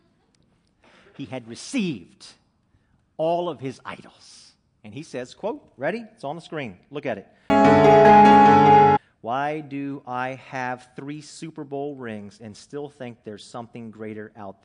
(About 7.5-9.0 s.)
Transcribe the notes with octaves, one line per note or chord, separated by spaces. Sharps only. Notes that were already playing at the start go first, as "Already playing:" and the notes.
Already playing: G#3 C#4 G#4 E5
D3
G#4
G#3 G#5
C#4
D3
G#4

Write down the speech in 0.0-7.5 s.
He had received all of his idols. And he says, quote, ready? It's on the screen. Look at it.